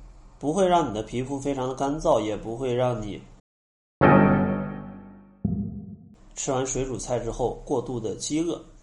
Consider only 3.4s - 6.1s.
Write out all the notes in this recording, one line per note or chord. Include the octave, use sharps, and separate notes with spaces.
G1 F#3 C#4 A4 D#5 G5